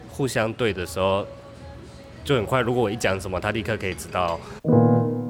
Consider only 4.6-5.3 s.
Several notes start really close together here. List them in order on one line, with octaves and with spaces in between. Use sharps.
D#3 B3 A#2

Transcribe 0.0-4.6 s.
互相对的时候就很快。如果我一讲什么，他立刻可以知道